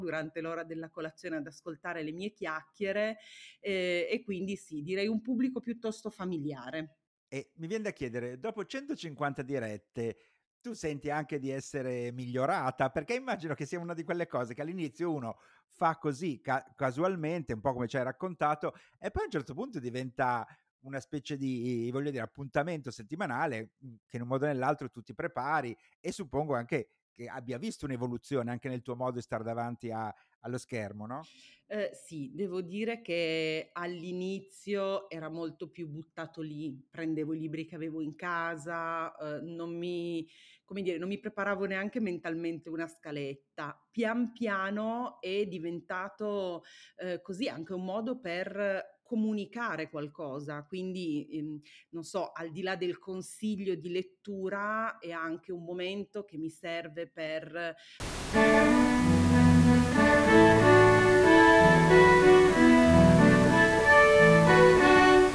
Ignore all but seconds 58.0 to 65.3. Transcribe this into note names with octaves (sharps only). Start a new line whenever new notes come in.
A3 D4
B3
F#2 E3
B3
B3
A3 D4
A2 E3 E4 A4
D4 F#4
E4 A4
E2 D3 F#3
F#4 B4
D4 F#4
B3 E4
E2 B2 F#3
A3 D4
E4 A4
A4 D5
A2 E3
F#4 B4
D4 F#4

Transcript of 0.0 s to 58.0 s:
durante l'ora della colazione ad ascoltare le mie chiacchiere eh, e quindi sì, direi un pubblico piuttosto familiare. E mi viene da chiedere, dopo 150 dirette, tu senti anche di essere migliorata, perché immagino che sia una di quelle cose che all'inizio uno fa così ca- casualmente, un po' come ci hai raccontato, e poi a un certo punto diventa una specie di, voglio dire, appuntamento settimanale mhmm, che in un modo o nell'altro tu ti prepari e suppongo anche che abbia visto un'evoluzione anche nel tuo modo di stare davanti a, allo schermo, no? Eh, sì, devo dire che all'inizio era molto più buttato lì, prendevo i libri che avevo in casa, eh, non mi, dire, non mi preparavo neanche mentalmente una scaletta. Pian piano è diventato eh, così anche un modo per comunicare qualcosa, quindi ehm, non so, al di là del consiglio di lettura è anche un momento che mi serve per eh,